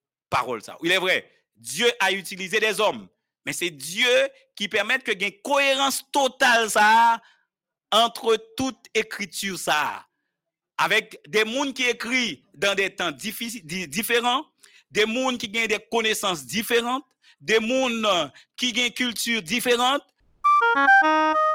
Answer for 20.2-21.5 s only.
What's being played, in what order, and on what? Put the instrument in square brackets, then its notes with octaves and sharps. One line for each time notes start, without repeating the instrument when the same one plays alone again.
[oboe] D6
A#4
C#4
G5
D#4
D#5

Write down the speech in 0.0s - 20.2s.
parole ça. Il est vrai, Dieu a utilisé des hommes, mais c'est Dieu qui permet que une cohérence totale ça entre toute écriture ça. Avec des mondes qui écrivent dans des temps différents, des mondes qui ont des connaissances différentes, des mondes qui ont une culture différente,